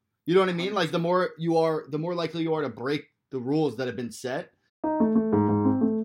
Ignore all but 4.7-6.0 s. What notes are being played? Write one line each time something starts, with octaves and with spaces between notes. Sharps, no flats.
D#4
A3
A3
G#2
G#2
C4
A3